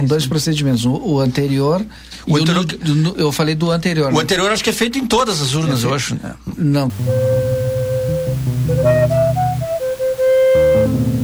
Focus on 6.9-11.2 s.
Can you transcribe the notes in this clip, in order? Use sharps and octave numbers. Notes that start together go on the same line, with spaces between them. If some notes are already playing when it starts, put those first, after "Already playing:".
Already playing: G2
B2
A2 C5
C2 C3
D#2 D#3
C2 C3
B2
D#2 D#3 B4
C5
B2 D#5
E5
F#5
E5
C5
C5
C5
D#2 D#3
A2 A3
C4
B2 B3